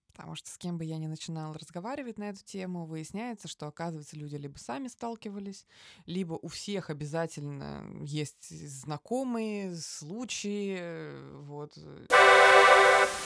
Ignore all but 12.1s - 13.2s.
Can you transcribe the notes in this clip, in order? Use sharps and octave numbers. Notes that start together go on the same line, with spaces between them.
G4 B4 C5 D5 E5 F#5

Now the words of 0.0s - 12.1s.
Потому что с кем бы я ни начинала разговаривать на эту тему, выясняется, что, оказывается, люди либо сами сталкивались, либо у всех обязательно есть знакомые, случаи, вот.